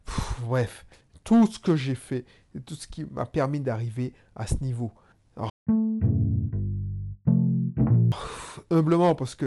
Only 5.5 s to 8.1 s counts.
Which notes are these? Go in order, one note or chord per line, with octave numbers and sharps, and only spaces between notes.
A3
D#1 F#2 A2 C#3
G1
C3 F3 A3
A#1 C3 A3 D4
A#2 F3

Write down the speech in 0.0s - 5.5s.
bref, tout ce que j'ai fait, et tout ce qui m'a permis d'arriver à ce niveau.